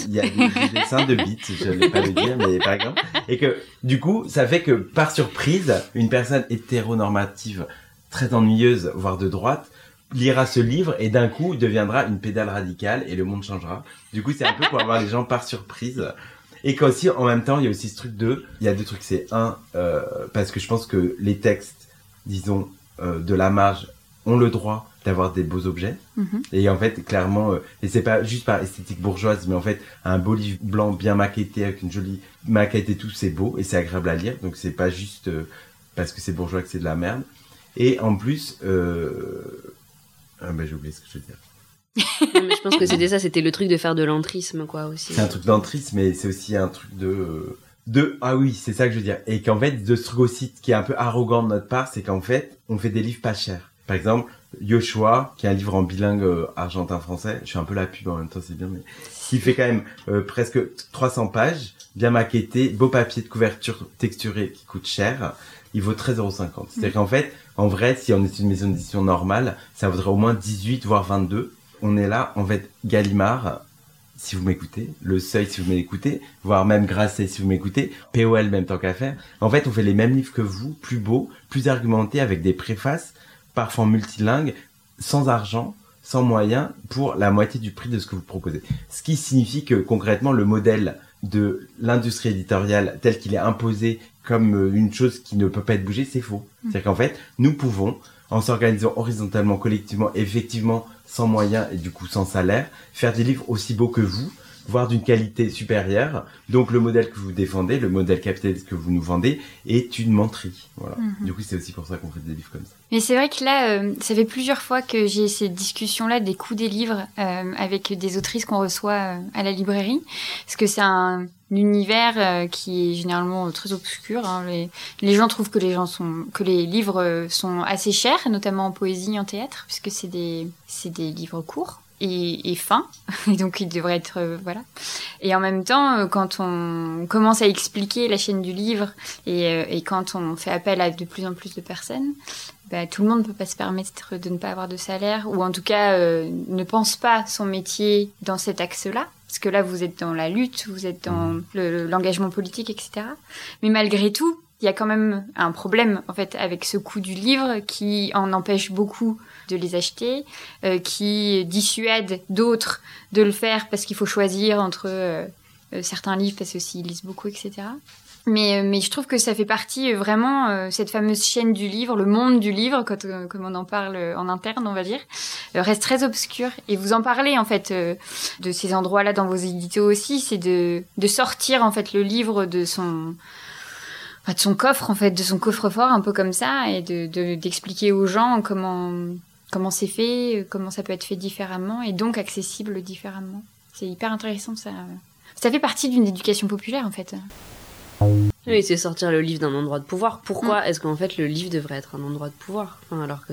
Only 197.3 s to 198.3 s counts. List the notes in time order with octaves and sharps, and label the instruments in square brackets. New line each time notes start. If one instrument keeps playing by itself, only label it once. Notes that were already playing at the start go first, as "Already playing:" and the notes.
[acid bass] G#2